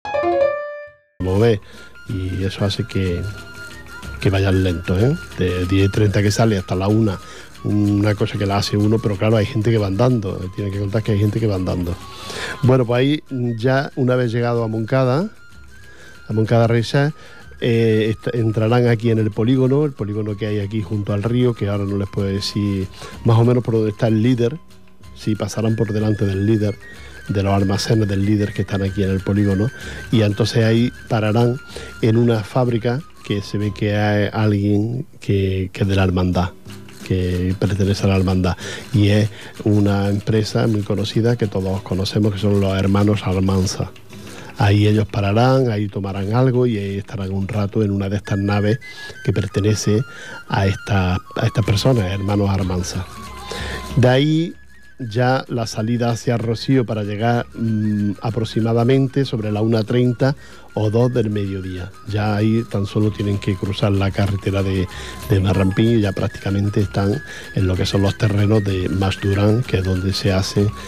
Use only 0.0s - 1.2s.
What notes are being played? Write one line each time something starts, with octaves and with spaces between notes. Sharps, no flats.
G#5
D5
F4
C#5
D5